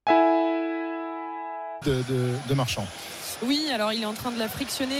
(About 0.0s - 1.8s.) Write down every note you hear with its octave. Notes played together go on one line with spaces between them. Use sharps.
E4 A4 E5 F#5 G#5